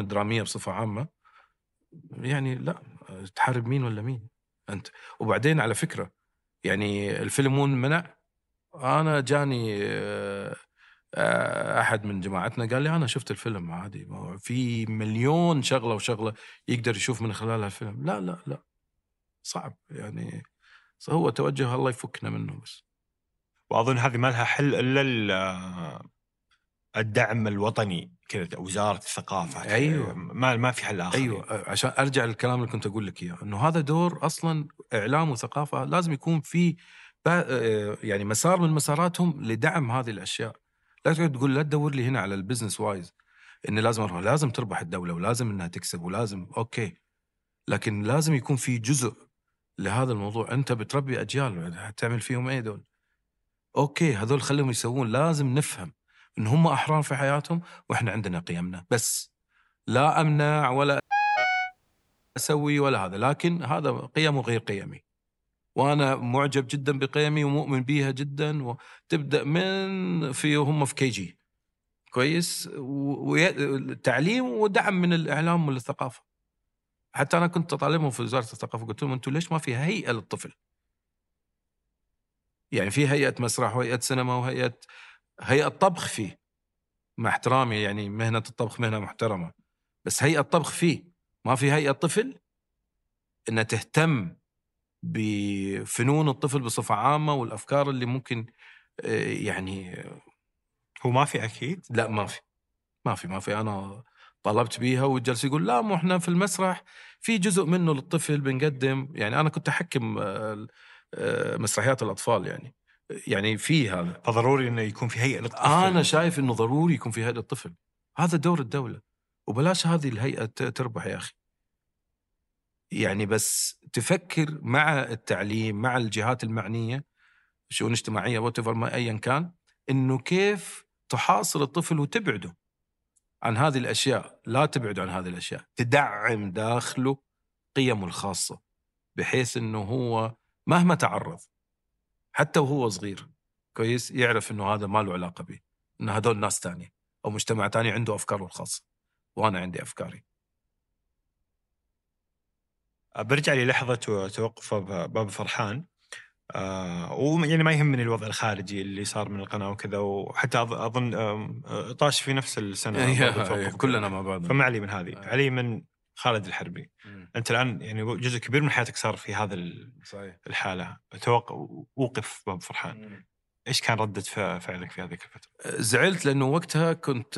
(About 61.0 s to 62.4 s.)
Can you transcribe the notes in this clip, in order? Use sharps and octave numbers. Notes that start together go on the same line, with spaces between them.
G#5
D#5 F#5